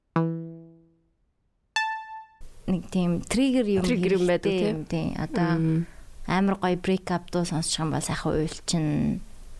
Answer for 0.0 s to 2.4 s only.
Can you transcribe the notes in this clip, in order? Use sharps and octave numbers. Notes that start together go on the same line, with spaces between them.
E3
A5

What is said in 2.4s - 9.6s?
нэг тийм триггер юм Trigger юм байдаг, хэрэгтэй юм тий. Одоо амар гоё брейк ап дуу сонсчих юм бол сайхан уйлчин.